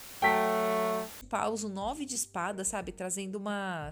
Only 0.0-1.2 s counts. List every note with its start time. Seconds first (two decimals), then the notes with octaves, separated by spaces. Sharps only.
0.22 F#3 A3 G5 A5 B6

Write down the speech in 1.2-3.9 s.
paus, um 9 de espada, sabe? Trazendo uma